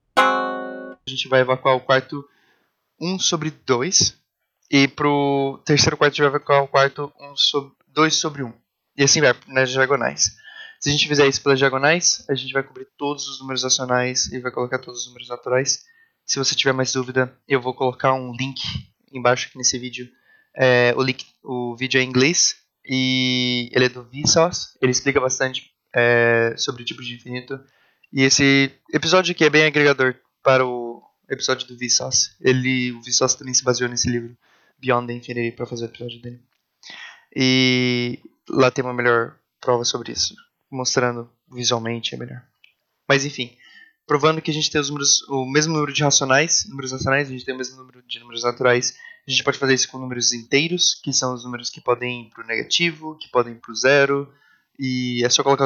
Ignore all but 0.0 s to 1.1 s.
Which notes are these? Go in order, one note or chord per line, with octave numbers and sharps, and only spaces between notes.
F#3 G#3 C4 F#4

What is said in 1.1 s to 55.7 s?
gente vai evacuar o quarto 1 sobre 2. E para o terceiro quarto, a gente vai evacuar o quarto 1 sobre, 2 sobre 1. E assim vai nas diagonais. Se a gente fizer isso pelas diagonais, a gente vai cobrir todos os números racionais e vai colocar todos os números naturais. Se você tiver mais dúvida, eu vou colocar um link embaixo aqui nesse vídeo. É, o, link, o vídeo é em inglês e ele é do Vsauce. Ele explica bastante é, sobre tipos de infinito. E esse episódio aqui é bem agregador para o episódio do Vsauce. Ele, o Vsauce também se baseou nesse livro Beyond the Infinity para fazer o episódio dele. E lá tem uma melhor prova sobre isso, mostrando visualmente é melhor. Mas enfim, provando que a gente tem os números, o mesmo número de racionais, números racionais, a gente tem o mesmo número de números naturais. A gente pode fazer isso com números inteiros, que são os números que podem ir para o negativo, que podem ir para o zero, e é só colocar